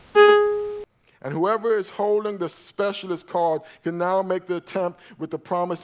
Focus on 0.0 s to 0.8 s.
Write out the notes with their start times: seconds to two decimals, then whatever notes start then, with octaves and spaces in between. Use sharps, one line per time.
0.15 G#4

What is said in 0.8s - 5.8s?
And whoever is holding the specialist card can now make the attempt with the promise